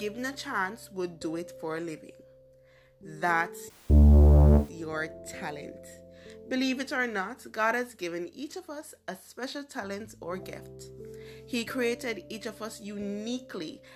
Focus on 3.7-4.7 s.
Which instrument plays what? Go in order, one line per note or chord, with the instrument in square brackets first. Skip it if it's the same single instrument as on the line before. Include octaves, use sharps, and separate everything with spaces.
[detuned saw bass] D2